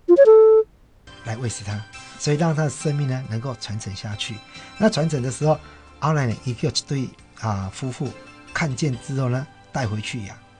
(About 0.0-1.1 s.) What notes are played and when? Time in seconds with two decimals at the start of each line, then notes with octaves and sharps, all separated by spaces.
0.09 F4
0.17 C#5
0.26 A4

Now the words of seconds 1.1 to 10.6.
来喂食它，所以让它的生命呢能够传承下去。那传承的时候，后来呢，一个对啊夫妇看见之后呢，带回去养。